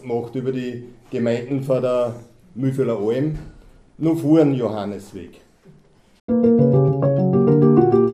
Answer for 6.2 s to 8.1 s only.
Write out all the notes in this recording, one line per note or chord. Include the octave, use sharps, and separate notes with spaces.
A#3 B4
A#3 A#4
C#3 B4
C#3 G4
C#3
C#3 C#5
F#3
A#3 G4
D3 A#4
A#3 G4
A#2 F#4
A#3 G4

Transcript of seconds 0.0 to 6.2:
gemacht über die Gemeinden von der Mühlvierler Alm, nur vor dem Johannesweg.